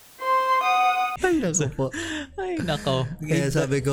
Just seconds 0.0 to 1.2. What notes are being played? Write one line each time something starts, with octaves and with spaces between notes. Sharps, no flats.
C5 C6
F#5 D#6